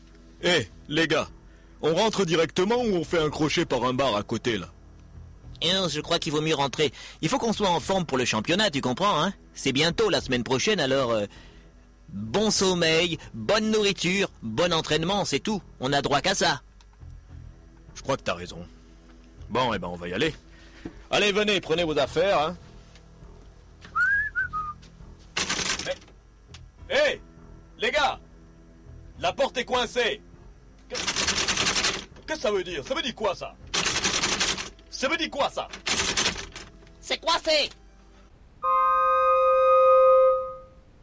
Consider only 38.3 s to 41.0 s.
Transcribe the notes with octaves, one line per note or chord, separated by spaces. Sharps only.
C5 D#6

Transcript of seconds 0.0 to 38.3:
Eh, les gars, on rentre directement ou on fait un crochet par un bar à côté, là? Eh je crois qu'il vaut mieux rentrer. Il faut qu'on soit en forme pour le championnat, tu comprends, hein? C'est bientôt la semaine prochaine, alors... euh, bon sommeil, bonne nourriture, bon entraînement, c'est tout. On a droit qu'à ça. Je crois que t'as raison. Bon, eh ben, on va y aller. Allez, venez, prenez vos affaires, hein. Hé Hé Les gars La porte est coincée Qu'est- Qu'est-ce que ça veut dire? Ça veut dire quoi, ça? Ça veut dire quoi, ça? C'est quoi c'est?